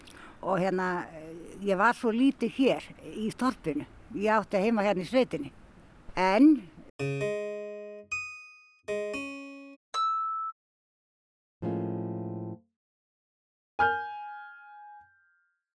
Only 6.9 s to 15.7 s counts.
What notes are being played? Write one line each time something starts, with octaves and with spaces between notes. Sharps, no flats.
C#3
G#3
D#6
G#3
C#4
E6
A2 F3 G#3 A#3 C#4 F4
G#5 F6 G6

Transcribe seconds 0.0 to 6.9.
Og hérna, ég var svo lítið hér í storpinu. Ég átti heima hérna í sveitinni. En